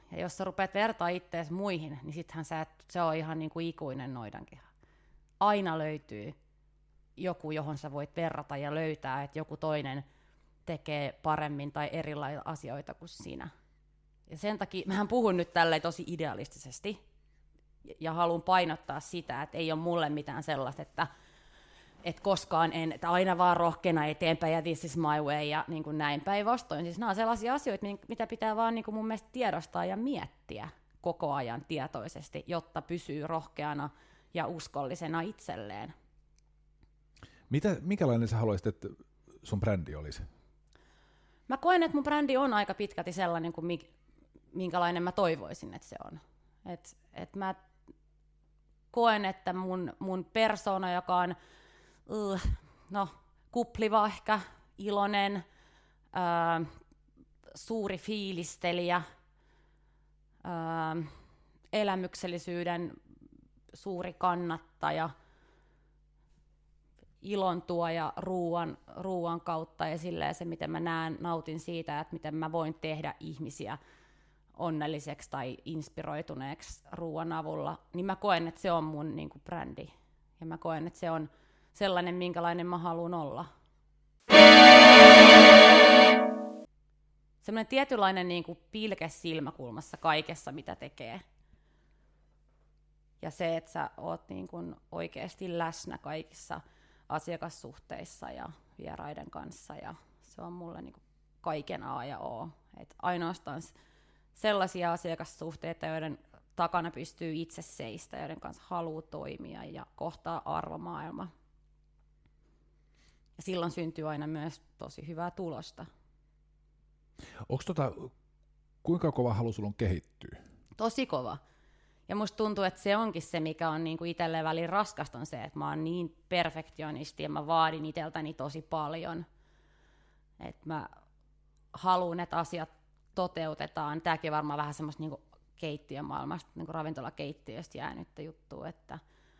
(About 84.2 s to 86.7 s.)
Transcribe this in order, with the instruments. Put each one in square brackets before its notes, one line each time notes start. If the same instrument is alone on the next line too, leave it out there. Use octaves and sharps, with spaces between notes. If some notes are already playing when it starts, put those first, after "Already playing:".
[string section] A3 B3 D#4 C#5 D5 F#5